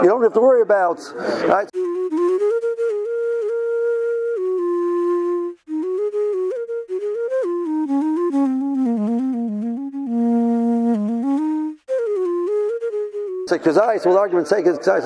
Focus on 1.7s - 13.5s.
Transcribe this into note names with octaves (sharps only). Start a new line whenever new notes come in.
F#4
F4
F#4
D#4
F4
F#4
G#4
A#4
A#4
A#4
G#4
A#4
G#4
A#4
F#4
F4
D#4
F#4
G#4
G#4
F#4
C5
A#4
A#4
F#4
G#4
A#4
C5
F4
D#4
C#4
D#4
F4
C#4
C4
C#4
C4
A#3
G#3
A#3
C4
A#3
G#3
A#3
C#4
C#4
A#3
G#3
A#3
C#4
D#4
C5
A#4
G#4
F#4
F4
G#4
A#4
A#4
G#4
G#4
F#4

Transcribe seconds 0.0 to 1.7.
You don't have to worry about. Right,